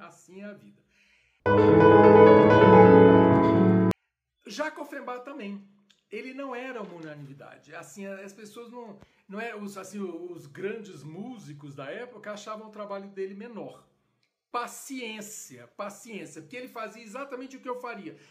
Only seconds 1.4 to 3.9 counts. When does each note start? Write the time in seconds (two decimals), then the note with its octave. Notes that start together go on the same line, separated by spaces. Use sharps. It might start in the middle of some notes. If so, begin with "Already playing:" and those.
1.46 G#2 B4
1.57 A4
1.68 E3 A4
1.80 B4
1.91 G#3 G#4
2.04 A4
2.15 D#4 B4
2.27 C#5
2.38 A2
2.50 B4
2.61 F#3 A4
2.73 G#4
2.85 C#4 A4
3.08 E4
3.30 A2
3.54 F#3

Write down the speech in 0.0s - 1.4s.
Assim é a vida.